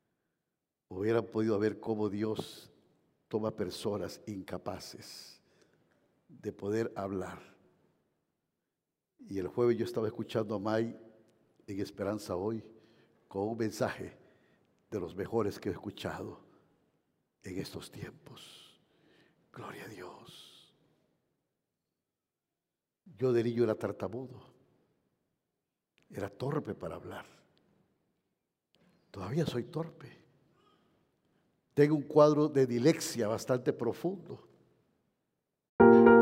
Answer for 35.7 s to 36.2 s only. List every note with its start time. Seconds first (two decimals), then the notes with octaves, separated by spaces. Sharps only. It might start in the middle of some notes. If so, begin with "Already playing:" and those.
35.80 A#2 G4 A#4
36.06 G4 A#4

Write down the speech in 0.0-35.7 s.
hubieran podido ver cómo Dios toma personas incapaces de poder hablar. Y el jueves yo estaba escuchando a May en Esperanza hoy con un mensaje de los mejores que he escuchado en estos tiempos. Gloria a Dios. Yo de niño era tartamudo. Era torpe para hablar. Todavía soy torpe. Tengo un cuadro de dilexia bastante profundo.